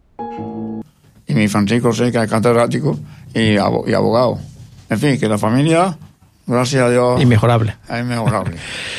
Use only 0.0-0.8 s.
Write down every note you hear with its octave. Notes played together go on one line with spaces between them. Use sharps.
A#3 G#5
A1
A2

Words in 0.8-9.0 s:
Y mi Francisco sé que es catedrático y, abo- y abogado. En fin, que la familia, gracias a Dios, Inmejorable. es inmejorable.